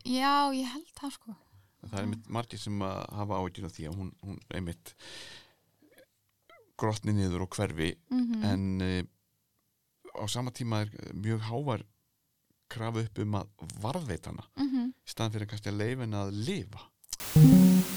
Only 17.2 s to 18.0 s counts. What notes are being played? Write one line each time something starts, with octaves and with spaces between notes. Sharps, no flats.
D#3
C4
F#3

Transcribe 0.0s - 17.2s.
Já ég held það sko. Það er einmitt margir sem að hafa áhyggjur af því að hún, hún einmitt grotni niður og hverfi Mhm. en uh, á sama tíma er mjög hávar krafu upp um að varðveita hana. Mm í staðan fyrir kannski að leifin að lifa